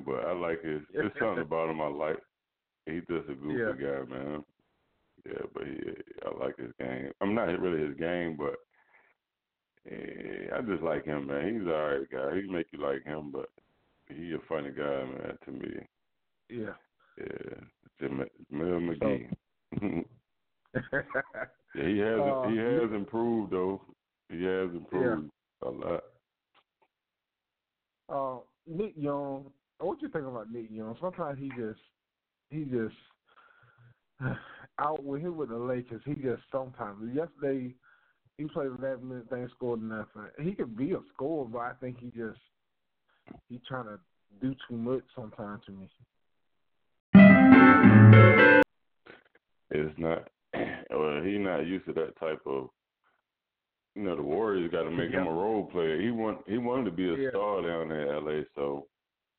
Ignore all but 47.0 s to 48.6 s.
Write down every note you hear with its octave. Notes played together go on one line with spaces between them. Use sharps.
G3 D#5 E5
C4
C4 D4 F#4 A4 C5
A2 G#3 C4
F#4 A4 C5 C#5
D4 B4 C5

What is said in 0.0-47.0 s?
But I like his. There's something about him I like. He's just a goofy yeah. guy, man. Yeah, but he, I like his game. I'm not really his game, but yeah, I just like him, man. He's a all right guy. He make you like him, but he a funny guy, man. To me. Yeah. Yeah, Jamel McGee. So, yeah, he has uh, he has improved though. He has improved yeah. a lot. Uh, Nick Young. What you think about Nick Young? Sometimes he just he just out with him with the Lakers. He just sometimes yesterday he played eleven minutes, they scored nothing. He could be a scorer, but I think he just he trying to do too much sometimes to me.